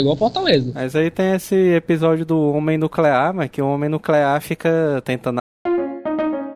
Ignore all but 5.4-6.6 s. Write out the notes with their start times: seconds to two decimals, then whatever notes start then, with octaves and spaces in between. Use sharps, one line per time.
5.65 F4
5.78 C#4
6.05 D#4
6.19 D#4
6.33 C#4